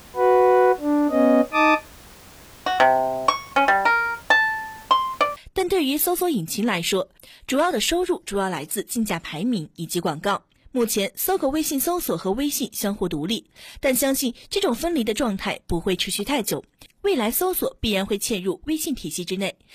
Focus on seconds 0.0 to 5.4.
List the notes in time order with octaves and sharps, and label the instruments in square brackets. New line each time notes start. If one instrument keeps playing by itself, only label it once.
[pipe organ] F#4 B4
D4
B3 C#4 D#5
D#4 A5 D6 D#6
[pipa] F#4
C3
C#6
C#4
G3
A#4
A5
C6
D5